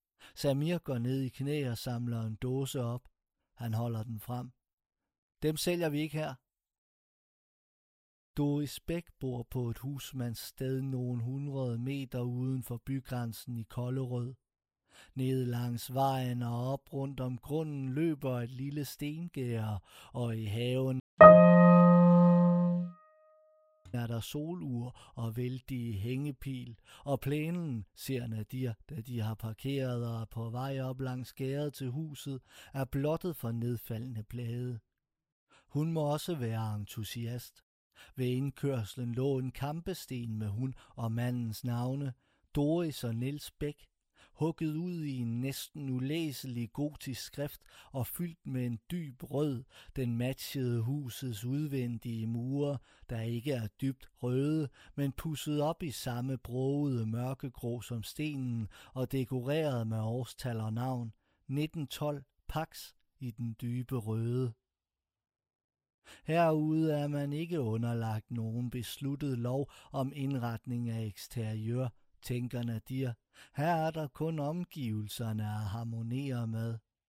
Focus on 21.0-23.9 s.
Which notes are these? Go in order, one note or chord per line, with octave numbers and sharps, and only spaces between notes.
F3 D#5 D#6